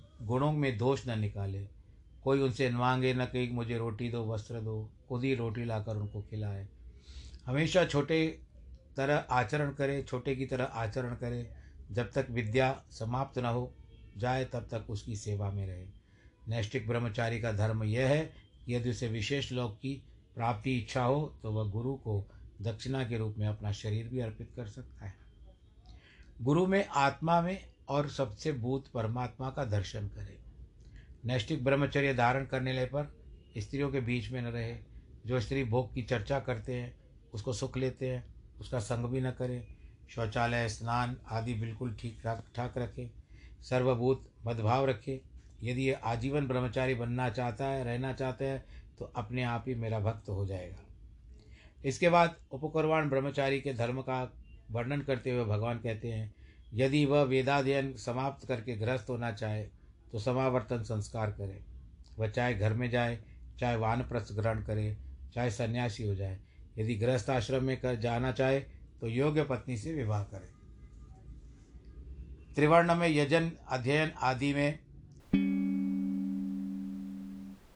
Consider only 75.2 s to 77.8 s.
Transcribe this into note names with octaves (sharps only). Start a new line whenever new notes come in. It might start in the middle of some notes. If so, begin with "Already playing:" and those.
G3 C#4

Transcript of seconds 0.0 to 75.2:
गुणों में दोष न निकाले। कोई उनसे मांगे, न कि मुझे रोटी दो, वस्त्र दो, खुद ही रोटी लाकर उनको खिलाए। हमेशा छोटे तरह आचरण करे, छोटे की तरह आचरण करे। जब तक विद्या समाप्त न हो जाए, तब तक उसकी सेवा में रहे। नैष्टिक ब्रह्मचारी का धर्म यह है कि यदि उसे विशेष लोक की प्राप्ति इच्छा हो तो वह गुरु को दक्षिणा के रूप में अपना शरीर भी अर्पित कर सकता है। गुरु में आत्मा में और सबसे भूत परमात्मा का दर्शन करे। नैष्टिक ब्रह्मचर्य धारण करने ले पर स्त्रियों के बीच में न रहे। जो स्त्री भोग की चर्चा करते हैं, उसको सुख लेते हैं, उसका संग भी न करें। शौचालय, स्नान आदि बिल्कुल ठीक ठाक ठाक रखे। सर्वभूत मदभाव रखें। यदि ये आजीवन ब्रह्मचारी बनना चाहता है, रहना चाहते हैं तो अपने आप ही मेरा भक्त हो जाएगा। इसके बाद उपकरवाण ब्रह्मचारी के धर्म का वर्णन करते हुए भगवान कहते हैं, यदि वह वेदाध्ययन समाप्त करके गृहस्थ होना चाहे तो समावर्तन संस्कार करे। वह चाहे घर में जाए, चाहे वानप्रस्थ ग्रहण करे, चाहे सन्यासी हो जाए। यदि गृहस्थ आश्रम में कर जाना चाहे तो योग्य पत्नी से विवाह करे। त्रिवर्ण में यजन, अध्ययन आदि में